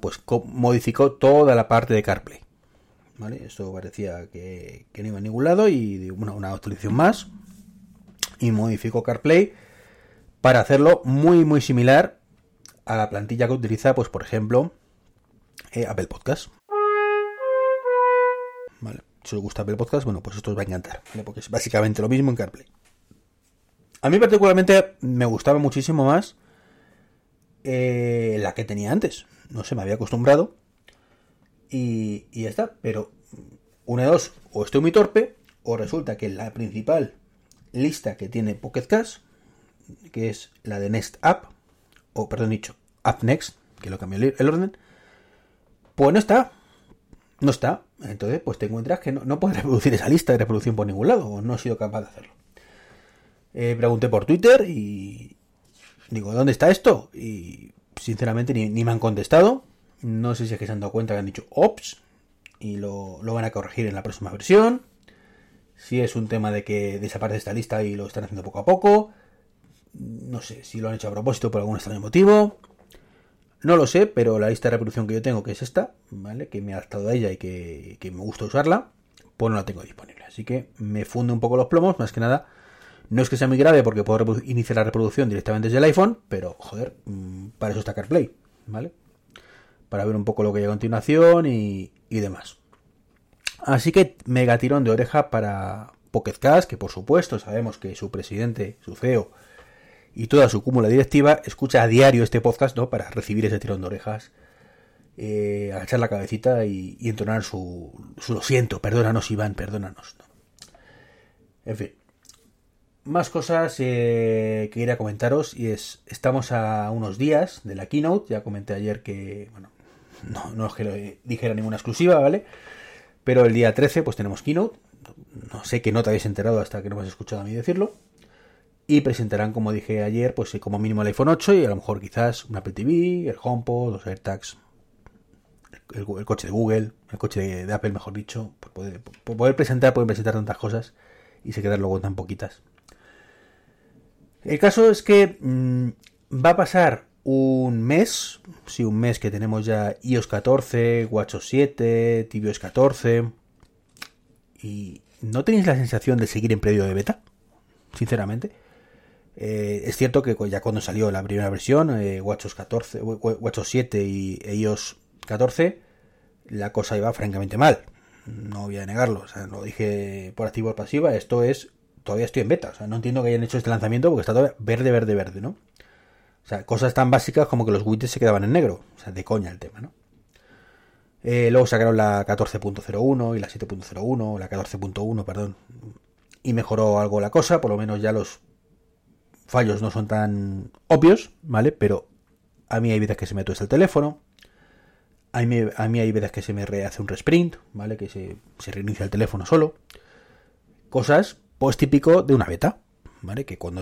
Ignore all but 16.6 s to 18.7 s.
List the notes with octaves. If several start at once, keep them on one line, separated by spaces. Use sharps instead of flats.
G#4
C5
B4